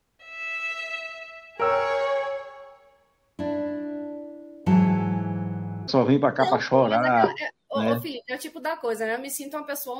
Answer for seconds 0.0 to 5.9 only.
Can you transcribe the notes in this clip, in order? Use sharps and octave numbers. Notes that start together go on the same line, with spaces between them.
E5
G#4 A#4 C#5 G5 E6
D4 E4
G#2 E3 F#3 E4 A5